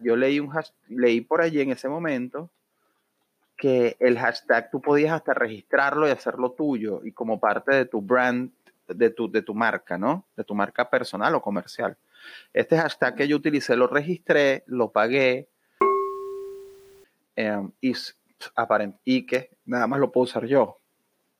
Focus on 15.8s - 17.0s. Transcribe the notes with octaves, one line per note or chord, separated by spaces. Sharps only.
G4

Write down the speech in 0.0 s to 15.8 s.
Yo leí, un leí por allí en ese momento que el hashtag tú podías hasta registrarlo y hacerlo tuyo y como parte de tu brand, de tu, de tu marca, ¿no? De tu marca personal o comercial. Este hashtag que yo utilicé lo registré, lo pagué